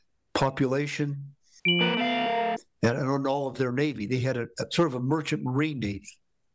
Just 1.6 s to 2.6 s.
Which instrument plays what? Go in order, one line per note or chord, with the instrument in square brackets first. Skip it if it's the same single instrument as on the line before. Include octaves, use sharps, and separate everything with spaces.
[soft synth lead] F3 [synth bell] D7 F#7
[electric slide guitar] A#3 B4
[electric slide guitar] A3 F5 [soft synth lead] B3
[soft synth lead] A#4